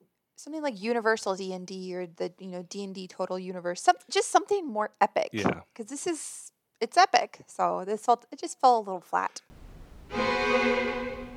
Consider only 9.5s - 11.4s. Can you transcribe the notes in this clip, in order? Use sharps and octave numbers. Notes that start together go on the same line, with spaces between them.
B3 F#4 G#4 B4 C5